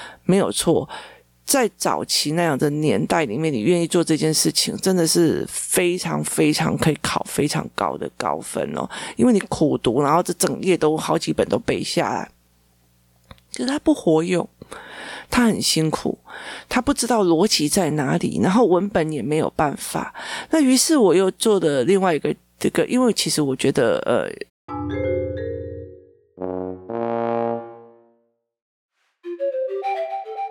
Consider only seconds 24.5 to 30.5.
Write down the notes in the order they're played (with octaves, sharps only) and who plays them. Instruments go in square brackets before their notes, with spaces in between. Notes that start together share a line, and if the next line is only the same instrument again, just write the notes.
[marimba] F2 G#2 B2 D4 G#5 E6
G4 G#4 B4 C5
F#4 C5
G#4 A#4
[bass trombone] F#2
A#2
[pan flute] F4
C#5
C5
G4
G5
E5
G5
A4
G5